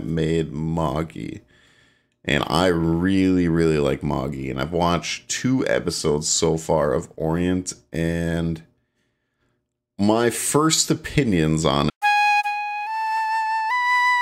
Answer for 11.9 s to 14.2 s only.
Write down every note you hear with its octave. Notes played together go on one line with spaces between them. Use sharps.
G#5
G#5
A5
B5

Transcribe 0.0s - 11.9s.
made Magi, and I really, really like Magi. And I've watched two episodes so far of Orient, and my first opinions on